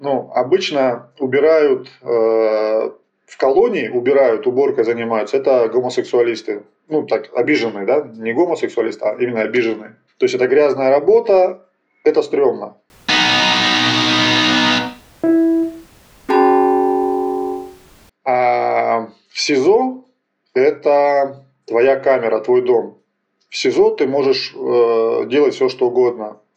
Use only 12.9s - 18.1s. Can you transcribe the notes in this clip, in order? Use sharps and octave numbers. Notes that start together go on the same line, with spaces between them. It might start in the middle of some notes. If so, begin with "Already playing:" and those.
B3 D#4
E4
C#4 F#4 G#4 G5 A5 B5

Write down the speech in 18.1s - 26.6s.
А в СИЗО это твоя камера, твой дом. В СИЗО ты можешь э, делать все, что угодно.